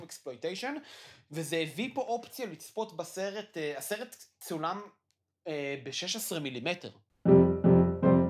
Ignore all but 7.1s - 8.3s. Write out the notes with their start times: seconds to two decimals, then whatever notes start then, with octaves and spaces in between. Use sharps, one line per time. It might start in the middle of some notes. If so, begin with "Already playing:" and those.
7.25 F2 C3 G3
7.64 F2 C3 G3
8.02 F2 C3 G3 C5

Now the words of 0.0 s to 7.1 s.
exploitation, וזה הביא פה אופציה לצפות בסרט, אה, הסרט צולם ב-16 מילימטר.